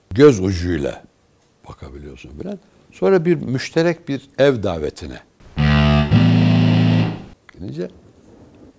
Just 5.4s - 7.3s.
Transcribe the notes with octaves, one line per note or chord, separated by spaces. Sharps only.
D2
A2 E3 G3 B3